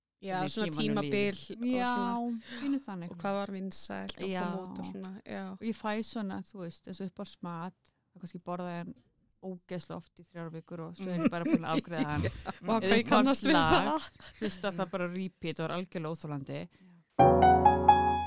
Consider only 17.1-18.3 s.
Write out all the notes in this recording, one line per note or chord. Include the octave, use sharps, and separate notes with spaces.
E2 C#3 F#3 B3 G5
F#5
G#5
G#5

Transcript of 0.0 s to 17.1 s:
Já, svona tímabil og, Já, pínu þannig. og hvað var vinsælt og kom út og svona. Já. og ég fæ svona, þú veist, eins og upp á smat þá kannski borða ég hann ógeðslega oft í þrjár vikur og svo er ég bara búin að afgreða hann. Og hvað ég kannast við það. hlusta það bara repeat, það var algjörlega óþólandi